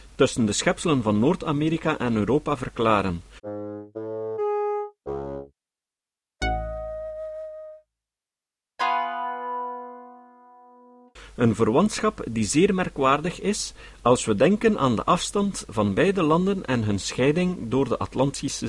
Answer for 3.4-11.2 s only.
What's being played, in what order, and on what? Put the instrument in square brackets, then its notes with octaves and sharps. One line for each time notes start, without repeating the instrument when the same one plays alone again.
[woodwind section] G#2
A2
G#4
C#2
[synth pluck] A1 F#5 [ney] D#5
[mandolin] B3 F4 B4 G#5